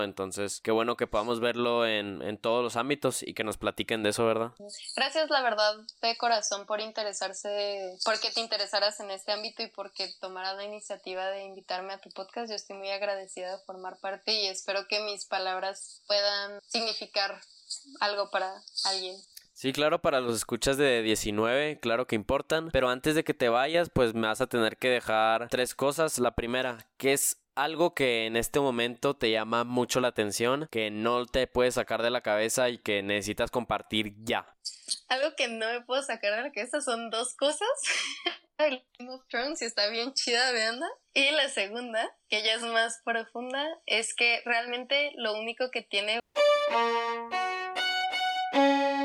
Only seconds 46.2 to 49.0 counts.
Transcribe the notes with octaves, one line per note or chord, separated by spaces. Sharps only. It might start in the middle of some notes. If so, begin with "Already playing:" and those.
D5
A#3
F#4
F#5
F#5
C#4